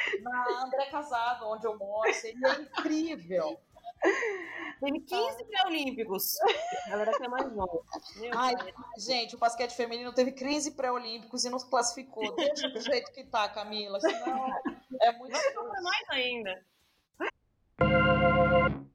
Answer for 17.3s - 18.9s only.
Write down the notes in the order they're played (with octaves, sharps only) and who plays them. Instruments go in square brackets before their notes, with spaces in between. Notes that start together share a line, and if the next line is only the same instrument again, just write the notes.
[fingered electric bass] C#2 G#2 D#3 [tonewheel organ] C5 F5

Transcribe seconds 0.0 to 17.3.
Na André Casado, onde eu moro. Seria incrível. Teve 15 pré-olímpicos. A galera quer mais um. Meu Ai, gente, o basquete feminino teve 15 pré-olímpicos e não se classificou. Deixa do jeito que tá, Camila, senão é muito. Vai mais ainda.